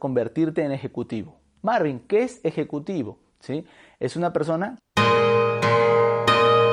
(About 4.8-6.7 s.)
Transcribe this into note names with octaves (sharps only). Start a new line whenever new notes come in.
A#2 G#3 D#5
A#2 G#3
A#2 G#3 D#5